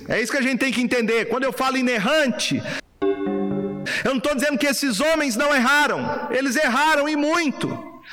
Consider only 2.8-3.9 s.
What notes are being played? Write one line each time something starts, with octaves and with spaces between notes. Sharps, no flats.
D4 G4
G3
D3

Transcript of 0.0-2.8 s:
É isso que a gente tem que entender. Quando eu falo inerrante,